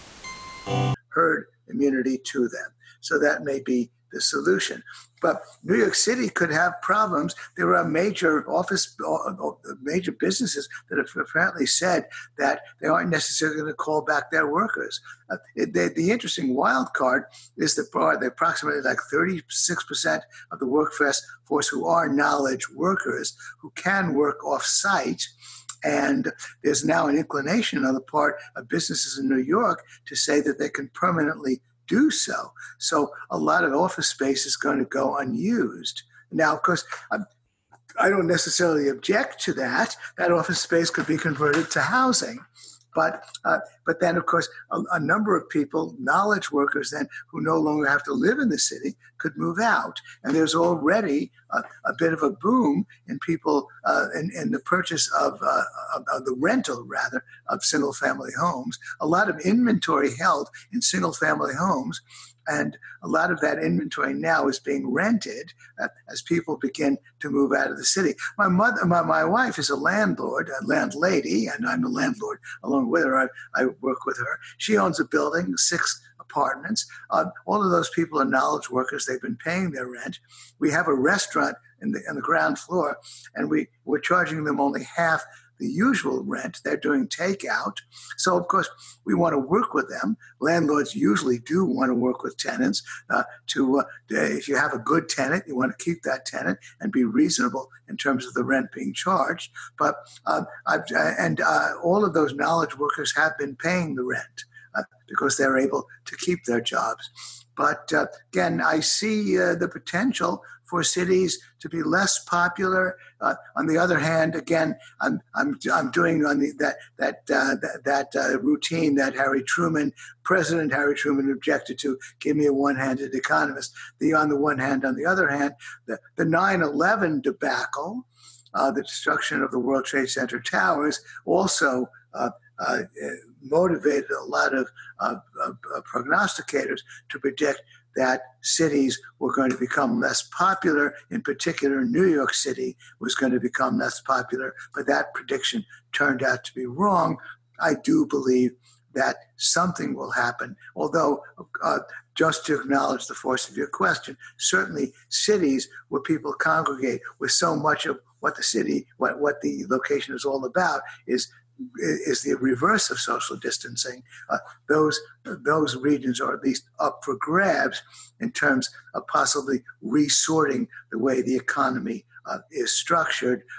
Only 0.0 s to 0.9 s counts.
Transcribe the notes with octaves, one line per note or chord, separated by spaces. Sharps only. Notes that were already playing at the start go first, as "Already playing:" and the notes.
C6
G2 C3 B3